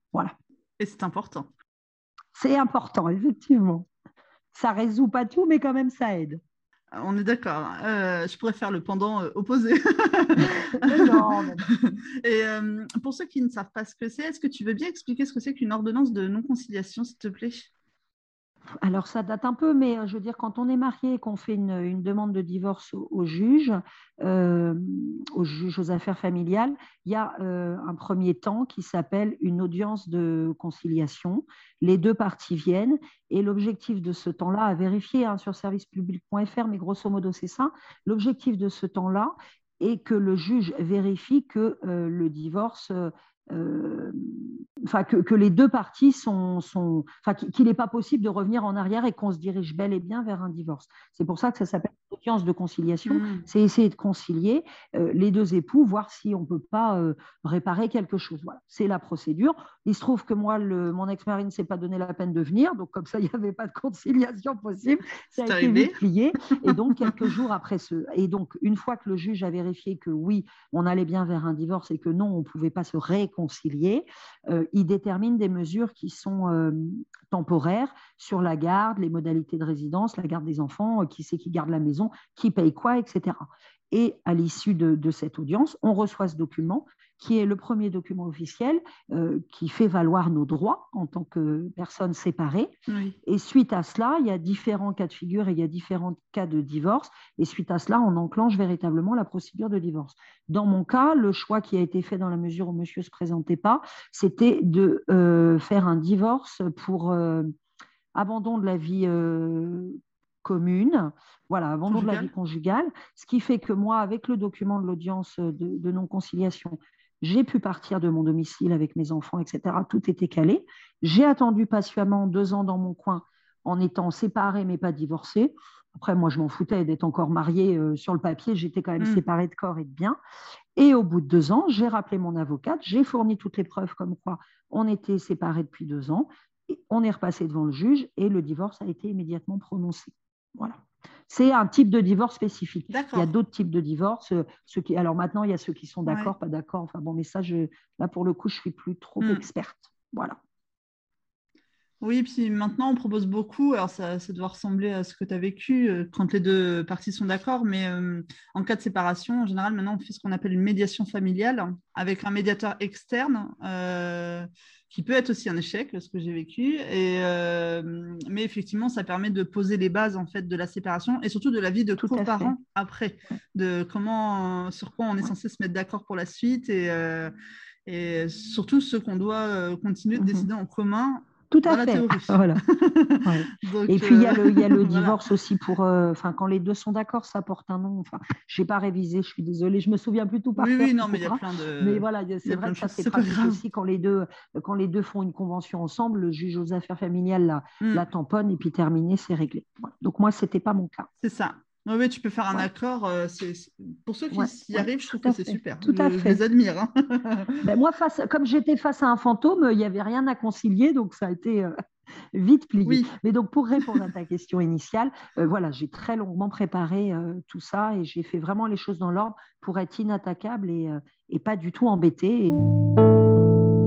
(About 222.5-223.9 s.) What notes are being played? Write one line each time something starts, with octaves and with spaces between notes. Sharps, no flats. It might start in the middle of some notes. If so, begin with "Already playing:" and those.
Already playing: E3 D4
A2
A2 A3 A4
E3